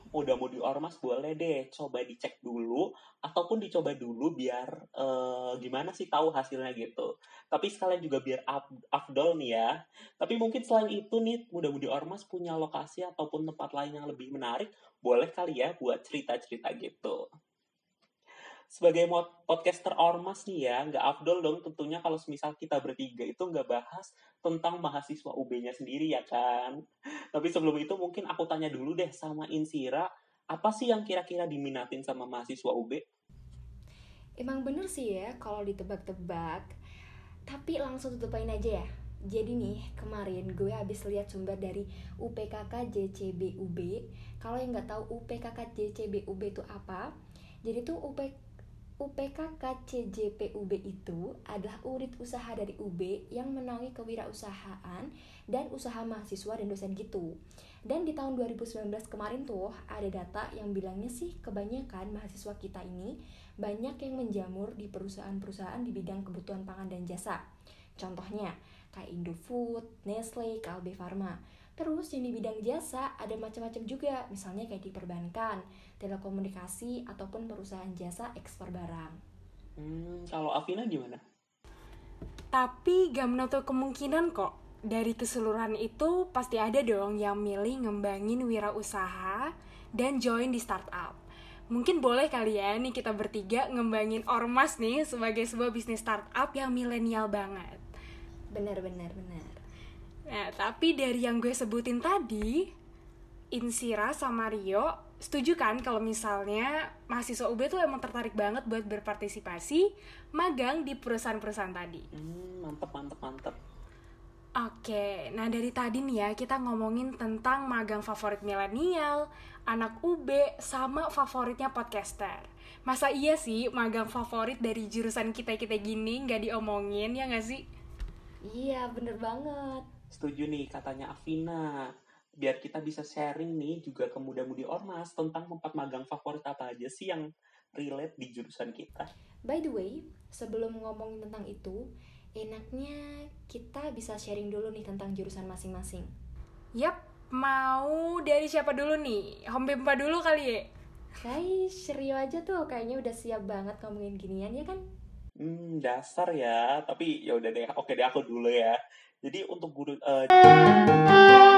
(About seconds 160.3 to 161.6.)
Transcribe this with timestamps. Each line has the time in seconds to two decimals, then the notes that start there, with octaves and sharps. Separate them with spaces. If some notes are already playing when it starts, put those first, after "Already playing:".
Already playing: F#4
160.44 D#3
160.66 G#3
160.87 D#3
161.08 G#3 G4
161.29 C4